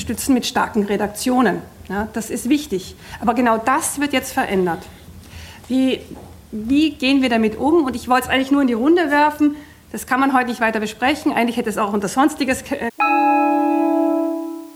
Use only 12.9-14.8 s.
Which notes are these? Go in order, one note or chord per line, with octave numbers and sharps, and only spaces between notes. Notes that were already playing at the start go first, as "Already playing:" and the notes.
D4 E4 G#5 E6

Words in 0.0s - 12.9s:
stützen mit starken Redaktionen. Ja, das ist wichtig. Aber genau das wird jetzt verändert. Wie, wie gehen wir damit um? Und ich wollte es eigentlich nur in die Runde werfen. Das kann man heute nicht weiter besprechen. Eigentlich hätte es auch unter Sonstiges äh,